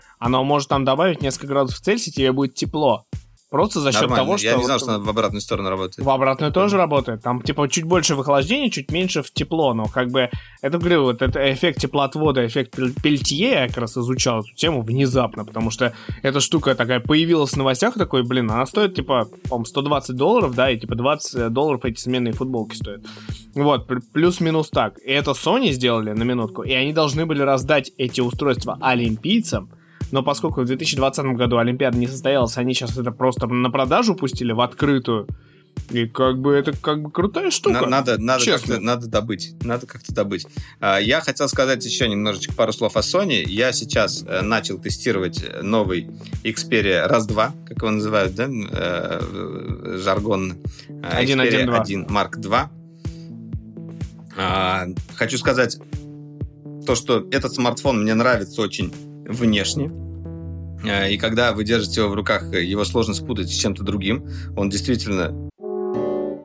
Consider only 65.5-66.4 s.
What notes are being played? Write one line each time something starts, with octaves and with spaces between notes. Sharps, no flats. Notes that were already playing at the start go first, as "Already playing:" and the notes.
G#3 F#4
D#2 D4 G4